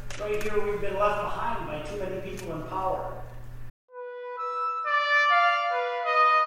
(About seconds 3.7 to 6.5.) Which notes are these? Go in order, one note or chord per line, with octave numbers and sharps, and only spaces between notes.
B4
E6
D5
F5
B4
D#5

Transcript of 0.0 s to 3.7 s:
right here we've been left behind by too many people in power.